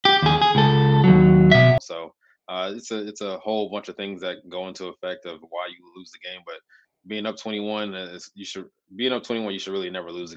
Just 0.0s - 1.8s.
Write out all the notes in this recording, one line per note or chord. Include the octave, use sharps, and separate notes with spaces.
G4
D#2 G#4
G#4
C#2 A4
D#2 F#3
B2 E5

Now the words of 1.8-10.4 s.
So uh, it's a it's a whole bunch of things that go into effect of why you lose the game. But being up 21 is you should being up 21 you should really never lose a